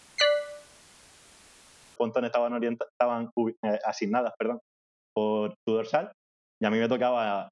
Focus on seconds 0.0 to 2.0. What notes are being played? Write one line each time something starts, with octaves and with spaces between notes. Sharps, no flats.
D5 F#6 B6 C7